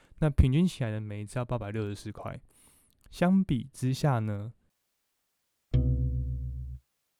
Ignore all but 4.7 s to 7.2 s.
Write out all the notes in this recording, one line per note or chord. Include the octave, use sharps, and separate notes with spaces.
C2 B2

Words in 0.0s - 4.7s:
那平均起来的，每一支要八百六十四块。相比之下呢，